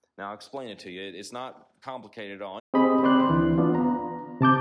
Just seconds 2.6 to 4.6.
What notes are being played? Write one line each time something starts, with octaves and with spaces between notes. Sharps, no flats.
C4 G4 G#4 D#5 B5
C4 C5 D5 C6 F#6
D2 E3 D4
B3 D4 F4
A#5
C3 A5 D6 G6